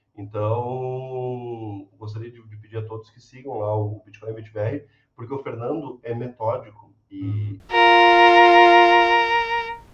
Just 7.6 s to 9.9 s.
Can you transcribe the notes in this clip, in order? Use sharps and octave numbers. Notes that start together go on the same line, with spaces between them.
F4 A#4